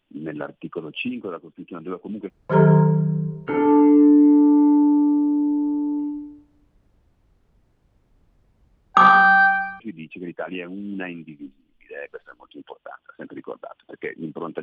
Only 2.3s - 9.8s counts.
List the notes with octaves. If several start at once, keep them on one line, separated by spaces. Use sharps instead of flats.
D#3 F#3 G4 A4 A#5
D4 A4 F6
G5 D6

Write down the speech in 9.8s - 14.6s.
si dice che l'Italia è una indivisibile, questo è molto importante, sempre ricordato, perché l'impronta